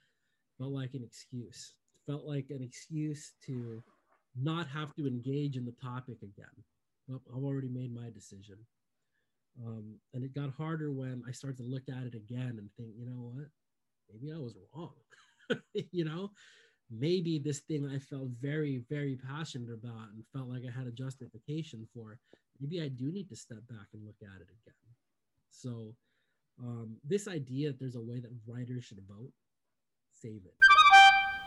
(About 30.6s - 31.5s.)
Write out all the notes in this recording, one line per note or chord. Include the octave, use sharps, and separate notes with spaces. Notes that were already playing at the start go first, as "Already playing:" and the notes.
G6
D6
D#6
D6
G5